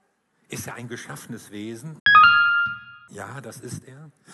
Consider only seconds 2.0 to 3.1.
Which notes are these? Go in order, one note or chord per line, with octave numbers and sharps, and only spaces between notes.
G#6
D#6
F6